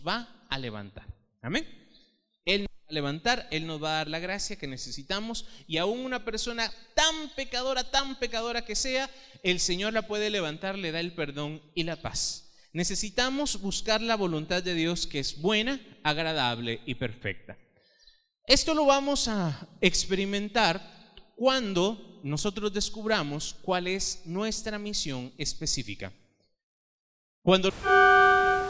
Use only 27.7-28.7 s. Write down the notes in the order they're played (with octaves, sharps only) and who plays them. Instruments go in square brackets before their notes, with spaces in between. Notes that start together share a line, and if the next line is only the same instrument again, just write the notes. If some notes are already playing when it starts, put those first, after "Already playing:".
[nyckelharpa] G4 F#5